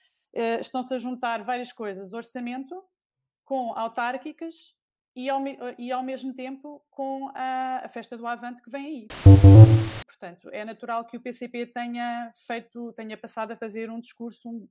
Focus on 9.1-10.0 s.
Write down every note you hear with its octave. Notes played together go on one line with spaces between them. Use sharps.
G2
G2
A2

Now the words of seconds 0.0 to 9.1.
estão-se a juntar várias coisas, orçamento com autárquicas e ao, e ao mesmo tempo com a, a, festa do Avante que vem aí.